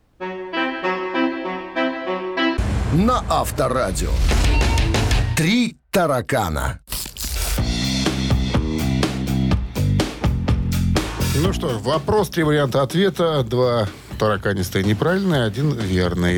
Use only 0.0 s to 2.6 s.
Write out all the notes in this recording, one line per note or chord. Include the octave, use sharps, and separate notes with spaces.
F#3
C4 E4
F#3
C4 E4
F#3
C4 E4
F#3
C4 E4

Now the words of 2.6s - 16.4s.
на Авторадио. Три таракана. Ну что ж, вопрос, три варианта ответа. Два тараканистые неправильные, один верный.